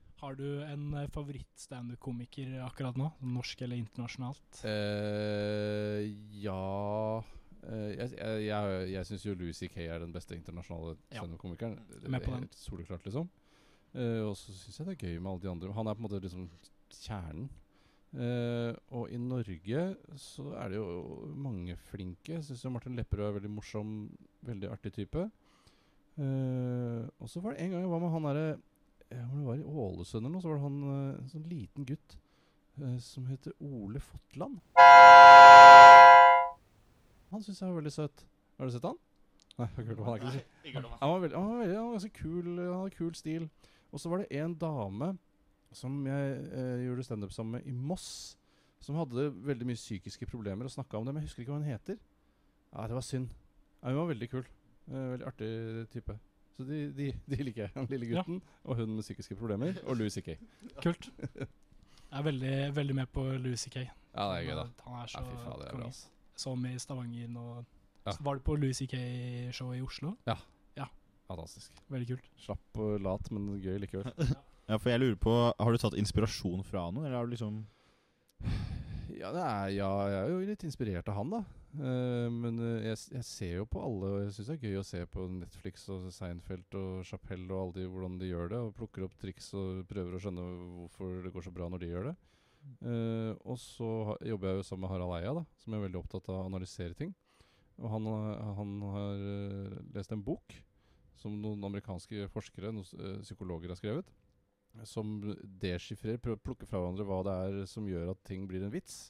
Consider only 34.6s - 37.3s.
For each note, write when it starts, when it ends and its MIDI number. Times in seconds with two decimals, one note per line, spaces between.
34.78 36.50 72
34.78 36.50 77
34.78 36.50 80
34.78 36.50 83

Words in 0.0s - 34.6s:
Har du en eh, favoritt-standup-komiker akkurat nå? Norsk eller internasjonalt? Uh, ja uh, Jeg, jeg, jeg, syns jo Louis C.K. er den beste internasjonale standup-komikeren. Ja. Soleklart, liksom. Uh, og så syns jeg det er gøy med alle de andre. Han er på en måte liksom kjernen. Og i Norge så er det jo mange flinke. Jeg jo Martin Lepperød er veldig morsom, veldig artig type. Og så var det en gang jeg var med han derre eh, Hvor det var i Ålesund eller noe, så var det han eh, en sånn liten gutt eh, som heter Ole Fotland.